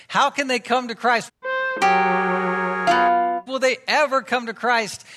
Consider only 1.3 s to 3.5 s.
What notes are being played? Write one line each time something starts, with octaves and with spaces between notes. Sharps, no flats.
C5
F#3 G4 G#4 A#4 C#5
B3 F4 F5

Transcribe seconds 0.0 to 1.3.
How can they come to Christ?